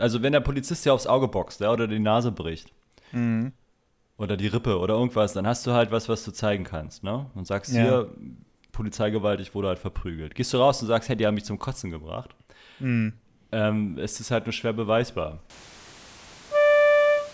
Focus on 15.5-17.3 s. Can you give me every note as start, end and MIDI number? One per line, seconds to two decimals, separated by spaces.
16.53 17.24 74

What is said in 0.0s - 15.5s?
also wenn der Polizist dir aufs Auge boxt, ja, oder die Nase bricht. Mhm. Oder die Rippe oder irgendwas, dann hast du halt was, was du zeigen kannst, ne? Und sagst ja. hier, Polizeigewalt, ich wurde halt verprügelt. Gehst du raus und sagst, hey, die haben mich zum Kotzen gebracht. Mhm. Ähm, es ist halt nur schwer beweisbar.